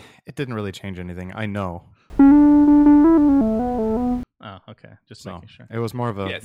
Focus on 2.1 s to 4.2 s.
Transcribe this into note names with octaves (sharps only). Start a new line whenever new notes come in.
C#4
D4
D4
D4
E4
D4
C#4
A3
B3
A3
B3